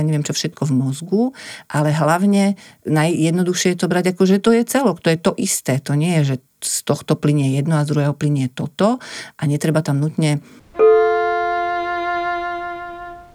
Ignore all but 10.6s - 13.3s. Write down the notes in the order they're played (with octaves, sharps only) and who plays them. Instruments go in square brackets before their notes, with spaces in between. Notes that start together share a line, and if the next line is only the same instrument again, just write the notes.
[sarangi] F4 [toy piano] A4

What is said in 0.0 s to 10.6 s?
ja neviem čo všetko v mozgu, ale hlavne najjednoduchšie je to brať ako, že to je celok, to je to isté, to nie je, že z tohto plinie jedno a z druhého plinie toto a netreba tam nutne